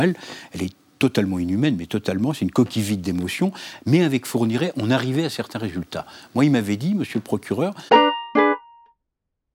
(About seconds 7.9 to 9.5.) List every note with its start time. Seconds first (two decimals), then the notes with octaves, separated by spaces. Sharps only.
7.91 D4 G#4 B4 A#5
8.35 D4 G#4 B4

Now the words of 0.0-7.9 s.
elle. Elle est totalement inhumaine, mais totalement, c'est une coquille vide d'émotions. Mais avec Fourniret, on arrivait à certains résultats. Moi, il m'avait dit, monsieur le procureur,